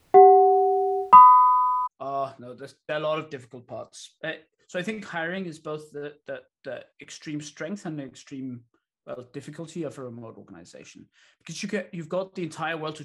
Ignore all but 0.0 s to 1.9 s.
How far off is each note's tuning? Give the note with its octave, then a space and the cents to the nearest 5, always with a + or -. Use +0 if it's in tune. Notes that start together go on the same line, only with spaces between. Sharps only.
G4 +0 F#5 +0
B5 +25 D#6 -10